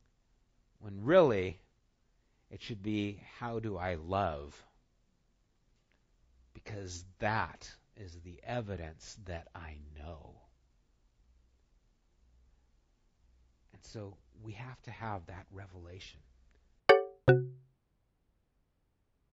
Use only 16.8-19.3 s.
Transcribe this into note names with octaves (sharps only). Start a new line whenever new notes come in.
G4 A4 C#5 F#5 D6
C3 F#4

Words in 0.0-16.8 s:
When really, it should be how do I love? Because that is the evidence that I know. And so we have to have that revelation,